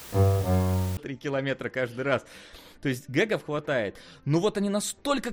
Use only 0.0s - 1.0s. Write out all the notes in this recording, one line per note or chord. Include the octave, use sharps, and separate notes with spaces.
G2
F#2